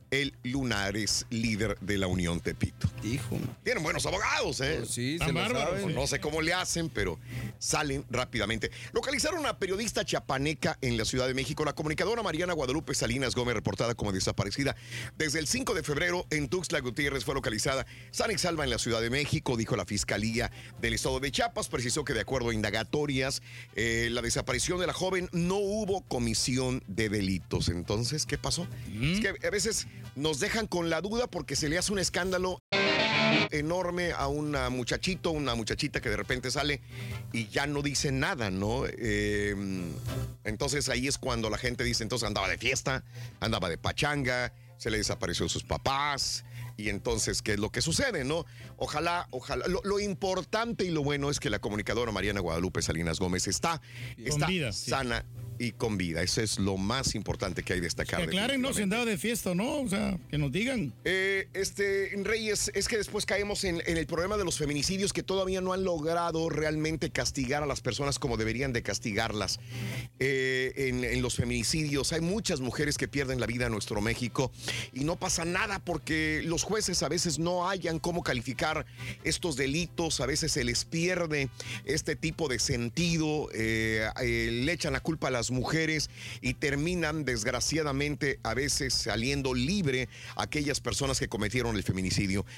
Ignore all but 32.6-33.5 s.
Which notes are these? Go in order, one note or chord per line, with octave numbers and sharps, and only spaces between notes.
G3 C5
F#2 D#4
A3
D3 A3
D#3 G#3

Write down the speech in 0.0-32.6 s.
el Lunares, líder de la Unión Tepito. Hijo. Tienen buenos abogados, ¿eh? Pues sí, se saben. No sé cómo le hacen, pero salen rápidamente. Localizaron a una periodista chapaneca en la Ciudad de México. La comunicadora Mariana Guadalupe Salinas Gómez, reportada como desaparecida desde el 5 de febrero en Tuxtla Gutiérrez, fue localizada sana y salva en la Ciudad de México, dijo la Fiscalía del Estado de Chiapas. Precisó que de acuerdo a indagatorias, eh, la desaparición de la joven no hubo comisión de delitos. Entonces, ¿qué pasó? Es que a veces nos dejan con la duda porque se le hace un escándalo